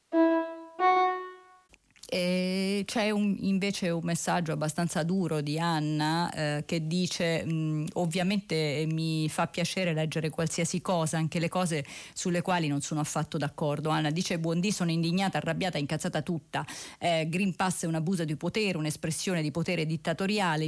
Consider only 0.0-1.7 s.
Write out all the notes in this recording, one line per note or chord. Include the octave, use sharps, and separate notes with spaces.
E4
F#4